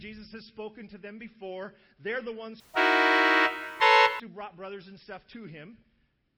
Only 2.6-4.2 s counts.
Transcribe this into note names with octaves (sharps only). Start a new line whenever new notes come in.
D#4 E4 F#4 A#4
A4 B4 C#5 A5 A#5 C6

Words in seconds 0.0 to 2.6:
Jesus has spoken to them before. They're the ones